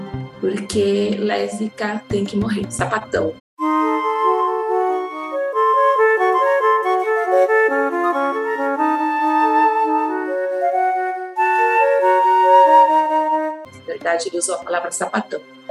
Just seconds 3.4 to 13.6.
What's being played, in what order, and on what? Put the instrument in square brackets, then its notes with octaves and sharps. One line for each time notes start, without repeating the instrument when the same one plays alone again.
[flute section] D#4 C6
A4
A4
F#4
A4
F#4
D#4 C#6
D#4
C#5
A4 C6
C#5
A4
F#4 C#6
C6
C#5
A#5
A4 C6
F#4 C#6
A4 F#5
F5
F#4
C#5
A4
C#4
F4
D#6
C#4 C#6
A4
A#5
C#4
D#4 A5
D#4
D#4
A4
A4
D#4
F#4
C#5
F#4
F5
F#4 F#5
F#4
F#4
F#4 A5
A#4
C#5
F#4 A#5
F#4
C#5
D#4
D#4
D#4
D#4